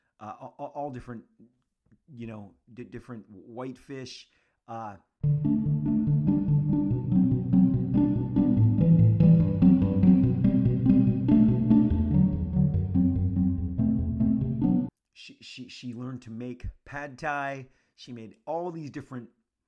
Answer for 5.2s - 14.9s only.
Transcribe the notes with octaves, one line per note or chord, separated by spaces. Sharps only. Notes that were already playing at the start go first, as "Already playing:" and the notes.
D3
A3 D4
D3
A3 D4
D3
G3 D4
D3
G3 D4
B2
F#3 C4
B2
F#3 C4
B2
G3 B3 D4
B2
G3 B3 D4
A2
E3 G3
A2
E3 G3
G2
F#3 C4
G2
F#3 C4
B2
G3 C4
B2
G3 C4
B2
A3 D4
B2
A3 D4
E2
D3 F#3
E2
D3 F#3
F#2
F#3 C4
F#2
F#3 C4
E2
B2 A3 C4
E2
B2 A3 C4
C3
F#3 B3 D4